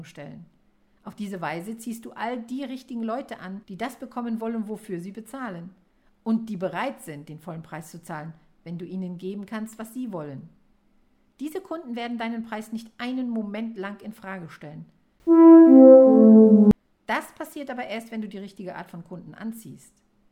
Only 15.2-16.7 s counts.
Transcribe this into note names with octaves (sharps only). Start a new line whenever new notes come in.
E4
C4
A3
G#3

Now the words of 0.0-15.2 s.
stellen. Auf diese Weise ziehst du all die richtigen Leute an, die das bekommen wollen, wofür sie bezahlen und die bereit sind, den vollen Preis zu zahlen, wenn du ihnen geben kannst, was sie wollen. Diese Kunden werden deinen Preis nicht einen Moment lang in Frage stellen.